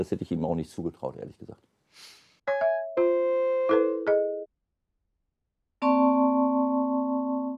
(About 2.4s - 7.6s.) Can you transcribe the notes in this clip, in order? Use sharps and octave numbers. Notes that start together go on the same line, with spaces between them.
C#5 G#5
E5
F4 C5
E4 A4 B4
G#4 D#5
A#3 C4 D5 A5 C6 C#6